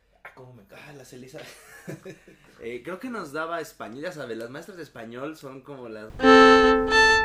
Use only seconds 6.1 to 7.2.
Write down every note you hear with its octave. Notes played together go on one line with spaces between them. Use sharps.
C4 A4
A4 A5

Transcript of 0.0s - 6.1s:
Ah, cómo me encanta. Ah, las Elizabeth. Eh, creo que nos daba español, ya sabes, las maestras de español son como las